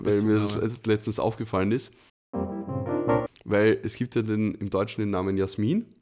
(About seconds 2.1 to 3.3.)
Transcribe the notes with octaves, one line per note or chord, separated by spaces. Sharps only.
F2 G3 A#3 C4
G3 E4
G2 A#2 C#3 C4
C4 D4 D#4 F4 A#4
C2 A#2 C4 D4 A#4 C#5